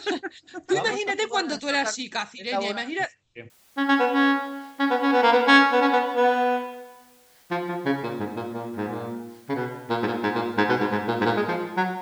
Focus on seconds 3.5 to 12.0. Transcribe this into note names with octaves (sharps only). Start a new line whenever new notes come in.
C#4
C#4
B3
C#4
C#4
B3
C#4
B3
A#3
B3
C#4
B3
C#4
B3
B3
F3
F3
C#3
A#2
G#2
A#2
A#2
G#2
A#2
C#3
B2
A#2
G#2
A#2
G#2
A#2
G#2
B2
G#2
G#2
A#2
G#2
A#2
G#3
F3
F#3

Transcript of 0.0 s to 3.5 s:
Tú Vamos imagínate a cuando tú eras chica, Imagina, noche.